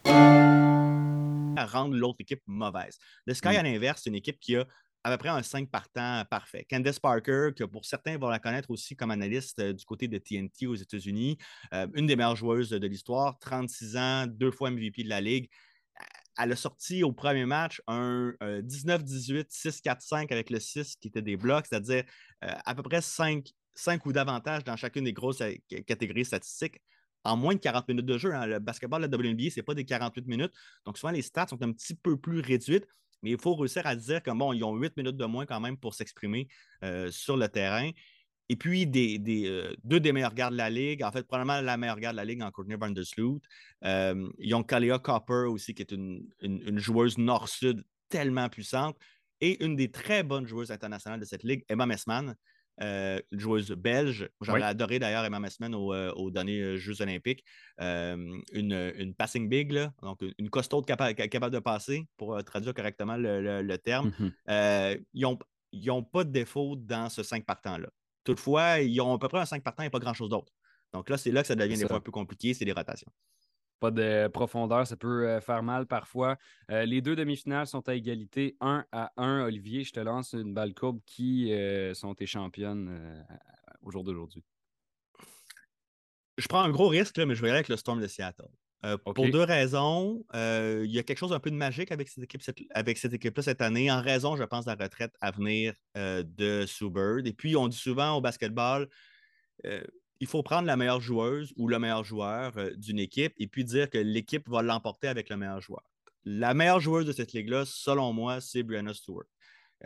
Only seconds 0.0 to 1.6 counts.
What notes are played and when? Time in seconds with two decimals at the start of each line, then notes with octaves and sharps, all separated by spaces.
0.05 D3 D4 F5 C#6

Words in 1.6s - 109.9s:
à rendre l'autre équipe mauvaise. Le Sky, mm. à l'inverse, c'est une équipe qui a à peu près un 5 partants parfait. Candace Parker, que pour certains vont la connaître aussi comme analyste euh, du côté de TNT aux États-Unis, euh, une des meilleures joueuses de l'histoire, 36 ans, deux fois MVP de la Ligue elle a sorti au premier match un 19-18, 6-4-5 avec le 6 qui était des blocs, c'est-à-dire euh, à peu près 5, 5 ou davantage dans chacune des grosses euh, catégories statistiques en moins de 40 minutes de jeu. Hein. Le basketball de la WNBA, ce n'est pas des 48 minutes. Donc, souvent, les stats sont un petit peu plus réduites, mais il faut réussir à dire que bon, ils ont 8 minutes de moins quand même pour s'exprimer euh, sur le terrain. Et puis, des, euh, deux des meilleurs gardes de la Ligue, en fait, probablement la meilleure garde de la Ligue en Courtney Vandersloot. Euh, ils ont Kalia Copper aussi, qui est une, joueuse nord-sud tellement puissante. Et une des très bonnes joueuses internationales de cette Ligue, Emma Messman, euh, une joueuse belge. J'aurais adoré d'ailleurs Emma Messman aux, derniers Jeux olympiques. une, passing big, donc une costaude capable, capable de passer, pour traduire correctement le, terme. Mm-hmm. ils n'ont pas de défaut dans ce 5 partants-là. Toutefois, ils ont à peu près un 5 partants et pas grand-chose d'autre. Donc là, c'est là que ça devient des fois un peu compliqué, c'est des rotations. Pas de profondeur, ça peut euh, faire mal parfois. Euh, les deux demi-finales sont à égalité, 1 à 1. Olivier, je te lance une balle courbe. Qui euh, sont tes championnes au jour d'aujourd'hui? Je prends un gros risque, mais je vais aller avec le Storm de Seattle. Euh, pour deux raisons. Euh, il y a quelque chose un peu de magique avec cette équipe avec cette équipe-là cette année, en raison, je pense, de la retraite à venir euh, de Sue Bird. Et puis, on dit souvent au basketball, il faut prendre la meilleure joueuse ou le meilleur joueur d'une équipe et puis dire que l'équipe va l'emporter avec le meilleur joueur. La meilleure joueuse de cette ligue-là, selon moi, c'est Brianna Stewart.